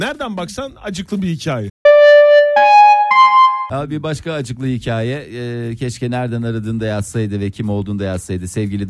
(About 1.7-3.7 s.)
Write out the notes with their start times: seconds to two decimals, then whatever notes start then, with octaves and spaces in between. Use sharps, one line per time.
1.85 D5
2.56 G#5
3.11 C6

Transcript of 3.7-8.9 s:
Ama bir başka açıklı hikaye e, keşke nereden aradığında yazsaydı ve kim olduğunda yazsaydı sevgili